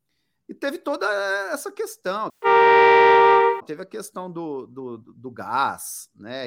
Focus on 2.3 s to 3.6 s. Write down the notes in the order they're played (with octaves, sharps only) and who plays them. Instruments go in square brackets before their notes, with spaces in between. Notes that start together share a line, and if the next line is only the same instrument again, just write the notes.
[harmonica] G4 A#4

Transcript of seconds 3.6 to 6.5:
Teve a questão do, do, do gás, né?